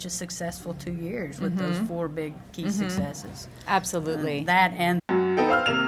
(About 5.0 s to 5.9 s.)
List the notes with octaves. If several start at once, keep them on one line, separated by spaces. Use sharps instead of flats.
F#2 F#3
B3 D#4 A4 G5
C5 F5 E6 F6
C3 A#3 E7 F7